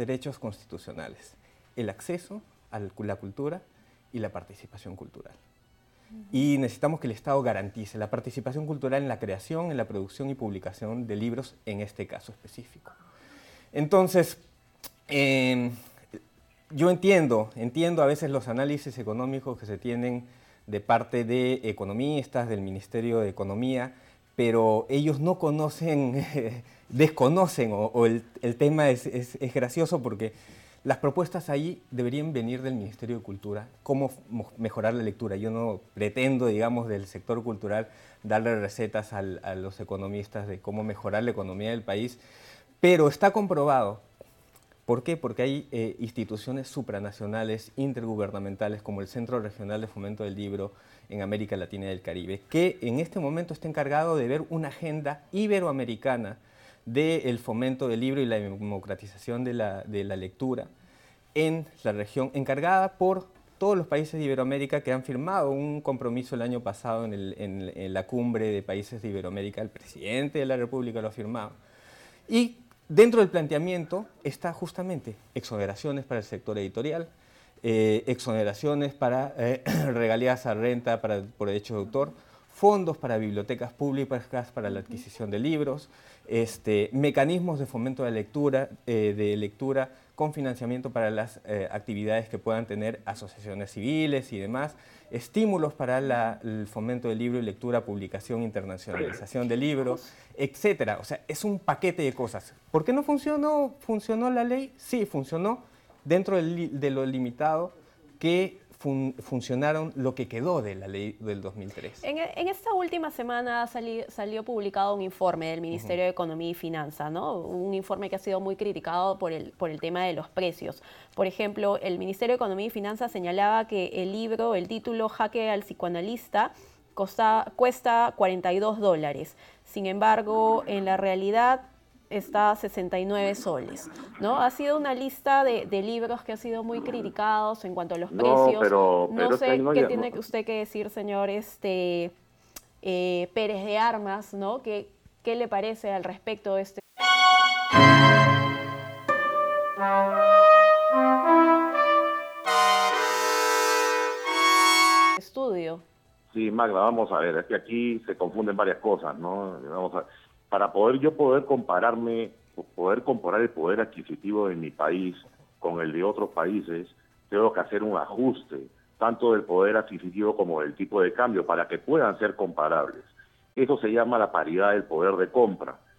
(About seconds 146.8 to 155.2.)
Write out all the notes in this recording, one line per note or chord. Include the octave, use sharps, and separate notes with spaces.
F#5 C#6 F#6
A2 C#3 E5 C6 G6
D5
G3
D#5
C4
E4
D5
G3 A#4 D#5 F#5 C6
D#4 G4 A4 B4
E4 F#4 A#5 C#6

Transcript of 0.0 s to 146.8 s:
derechos constitucionales, el acceso a la cultura y la participación cultural. Y necesitamos que el Estado garantice la participación cultural en la creación, en la producción y publicación de libros, en este caso específico. Entonces, em, yo entiendo, entiendo a veces los análisis económicos que se tienen de parte de economistas del Ministerio de Economía, pero ellos no conocen, desconocen, o, el, tema es, es, gracioso porque las propuestas ahí deberían venir del Ministerio de Cultura, cómo mejorar la lectura. Yo no pretendo, digamos, del sector cultural darle recetas a los economistas de cómo mejorar la economía del país, pero está comprobado ¿Por qué? Porque hay eh, instituciones supranacionales, intergubernamentales, como el Centro Regional de Fomento del Libro en América Latina y el Caribe, que en este momento está encargado de ver una agenda iberoamericana del fomento del libro y la democratización de la, lectura en la región, encargada por todos los países de Iberoamérica que han firmado un compromiso el año pasado en, en la cumbre de países de Iberoamérica, el presidente de la República lo ha firmado, y Dentro del planteamiento está justamente exoneraciones para el sector editorial, eh, exoneraciones para eh, regalías a renta para, por derecho de autor, fondos para bibliotecas públicas para la adquisición de libros, este, mecanismos de fomento de lectura, eh, de lectura con financiamiento para las eh, actividades que puedan tener asociaciones civiles y demás, estímulos para el fomento del libro y lectura, publicación, internacionalización de libros, etcétera. O sea, es un paquete de cosas. ¿Por qué no funcionó? ¿Funcionó la ley? Sí, funcionó dentro de lo limitado que funcionaron lo que quedó de la ley del 2003. En, en esta última semana salió publicado un informe del Ministerio de Economía y Finanza, ¿no? un informe que ha sido muy criticado por el, por el tema de los precios. Por ejemplo, el Ministerio de Economía y Finanza señalaba que el libro, el título Jaque al psicoanalista, cuesta 42 dólares. Sin embargo, en la realidad está a 69 soles, ¿no? Ha sido una lista de, libros que ha sido muy criticados en cuanto a los precios. Pero, no sé qué tiene usted que decir, señor este, eh, Pérez de Armas, ¿no? ¿Qué, ¿Qué le parece al respecto de este